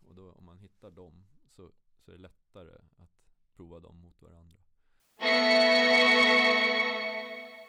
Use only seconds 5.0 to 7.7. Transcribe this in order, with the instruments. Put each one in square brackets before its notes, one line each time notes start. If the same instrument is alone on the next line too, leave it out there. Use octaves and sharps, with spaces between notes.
[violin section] A3 B3 E5 C#6 A#6 C#7